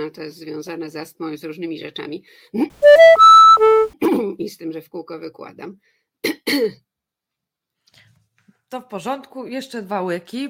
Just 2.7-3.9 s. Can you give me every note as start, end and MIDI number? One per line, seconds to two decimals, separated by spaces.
2.83 2.95 74
2.98 3.17 76
3.18 3.57 88
3.59 3.82 69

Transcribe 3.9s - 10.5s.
i z tym, że w kółko wykładam. To w porządku. Jeszcze dwa łyki.